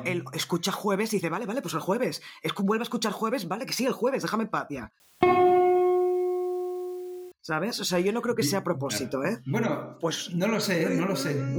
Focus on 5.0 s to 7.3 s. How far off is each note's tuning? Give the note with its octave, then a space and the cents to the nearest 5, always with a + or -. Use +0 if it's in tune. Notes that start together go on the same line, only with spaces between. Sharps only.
F#4 -40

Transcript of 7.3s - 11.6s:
¿Sabes? O sea, yo no creo que sea a propósito, ¿eh? Bueno, pues no lo sé, no lo sé.